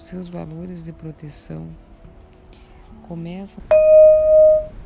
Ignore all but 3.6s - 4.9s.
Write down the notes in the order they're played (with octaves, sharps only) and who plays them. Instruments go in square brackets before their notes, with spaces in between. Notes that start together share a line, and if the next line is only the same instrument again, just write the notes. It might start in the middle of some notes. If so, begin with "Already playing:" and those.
[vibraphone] D#5